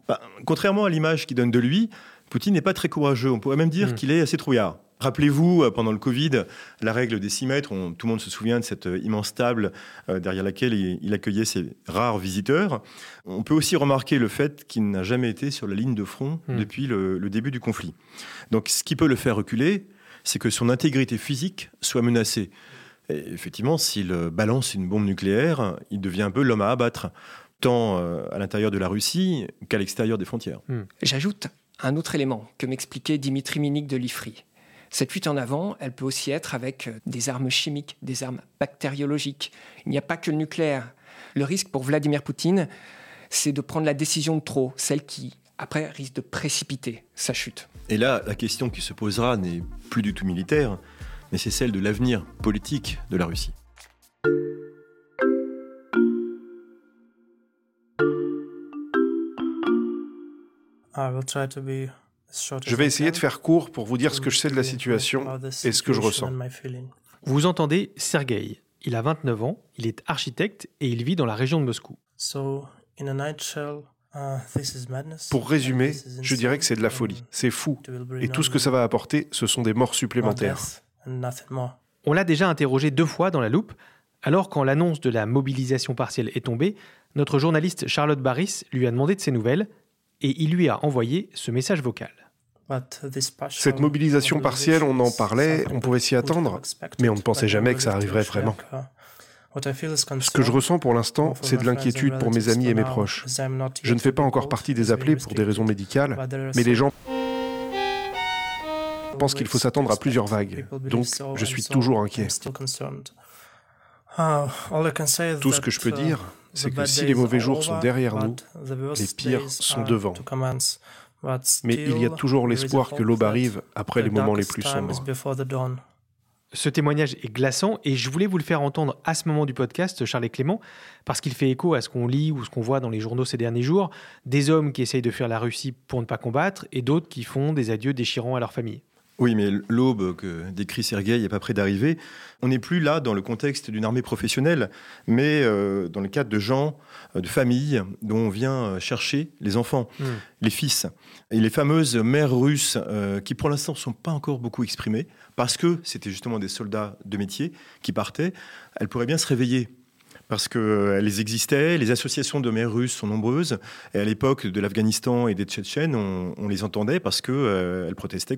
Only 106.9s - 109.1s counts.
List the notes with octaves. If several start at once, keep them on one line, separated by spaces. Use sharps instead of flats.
C4 A#4
G4 G#5
F#5 A#5
D#4